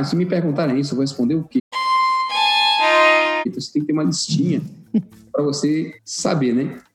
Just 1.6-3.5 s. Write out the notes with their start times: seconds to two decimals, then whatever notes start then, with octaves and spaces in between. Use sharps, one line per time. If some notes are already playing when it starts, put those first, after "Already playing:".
1.73 C6
2.30 G#5 A5
2.80 D#4 F4